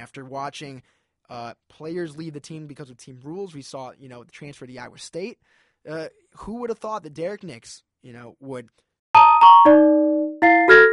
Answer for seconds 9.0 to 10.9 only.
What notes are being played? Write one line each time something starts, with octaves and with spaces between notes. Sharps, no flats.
A5 A#5 D#6 D#7
A#5 C#6
D#4 D5
E4 F5 A6 C7
F#4 A4 F6 G#6 A#6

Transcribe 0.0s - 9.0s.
after watching uh, players leave the team because of team rules. We saw, you know, the transfer to Iowa State. Uh, who would have thought that Derrick Nix, you know, would